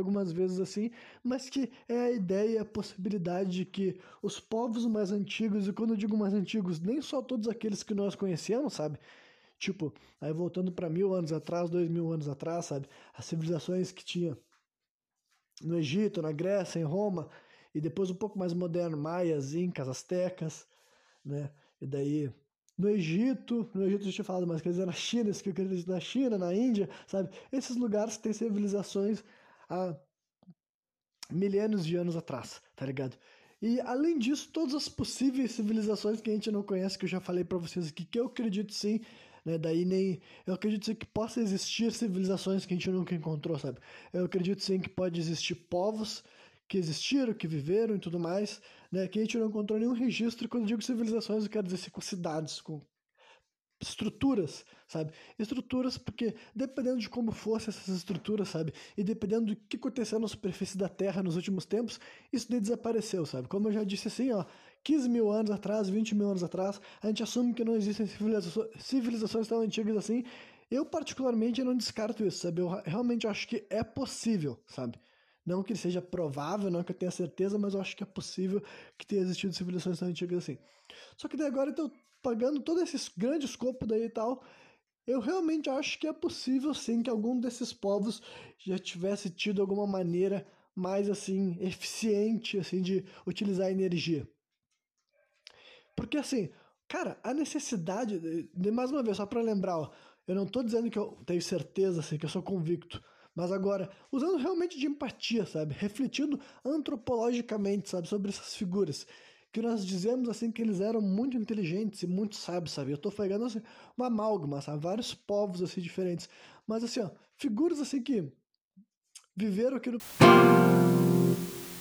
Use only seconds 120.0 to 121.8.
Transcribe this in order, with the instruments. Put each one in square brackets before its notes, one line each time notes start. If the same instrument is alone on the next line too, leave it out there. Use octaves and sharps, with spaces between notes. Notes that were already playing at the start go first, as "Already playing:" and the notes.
[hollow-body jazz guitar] C3 F3 G3 A#3 B3 F4